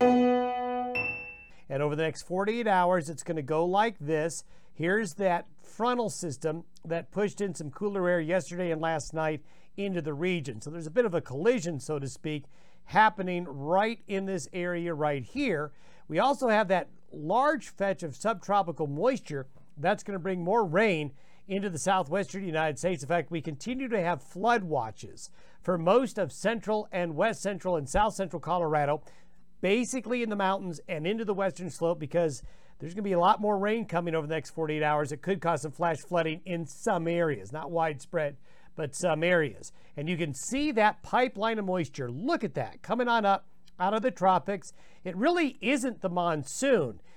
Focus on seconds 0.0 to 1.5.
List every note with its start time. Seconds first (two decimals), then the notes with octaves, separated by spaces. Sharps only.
0.01 B3
0.95 E7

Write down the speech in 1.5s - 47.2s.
And over the next 48 hours, it's going to go like this. Here's that frontal system that pushed in some cooler air yesterday and last night into the region. So there's a bit of a collision, so to speak, happening right in this area right here. We also have that large fetch of subtropical moisture that's going to bring more rain into the southwestern United States. In fact, we continue to have flood watches for most of central and west central and south central Colorado, basically in the mountains and into the western slope because there's going to be a lot more rain coming over the next 48 hours. It could cause some flash flooding in some areas, not widespread, but some areas. And you can see that pipeline of moisture. Look at that coming on up out of the tropics. It really isn't the monsoon.